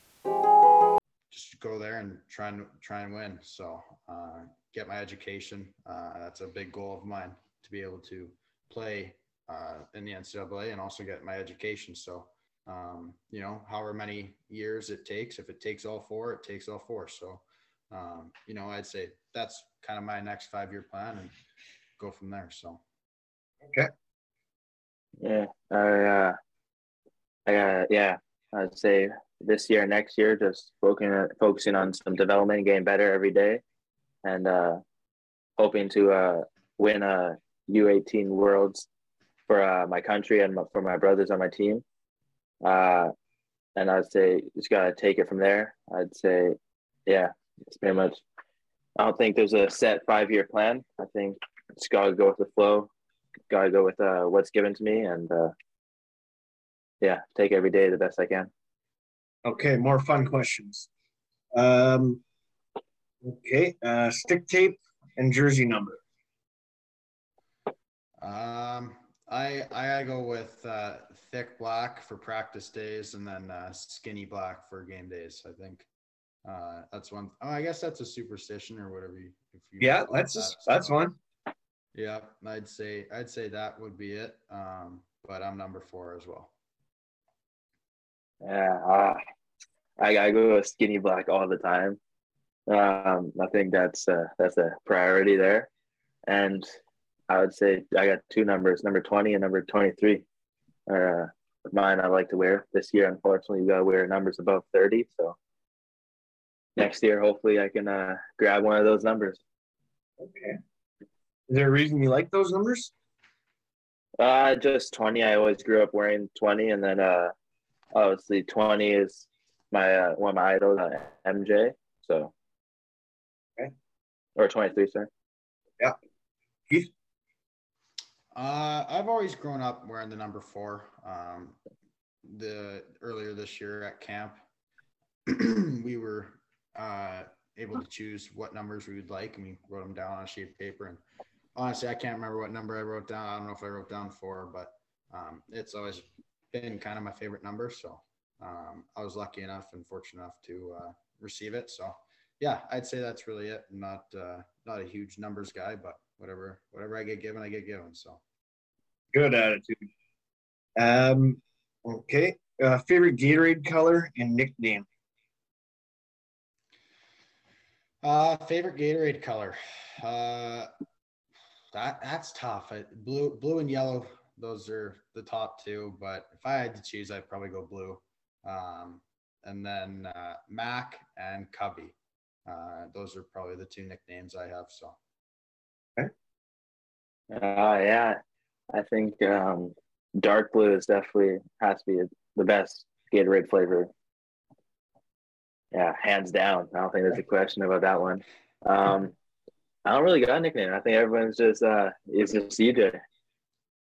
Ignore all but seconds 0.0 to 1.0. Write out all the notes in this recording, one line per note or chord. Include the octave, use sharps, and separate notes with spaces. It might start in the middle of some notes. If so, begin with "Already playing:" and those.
F3 G#3 C4 G4
G#4
B4
F3 G#3 G#4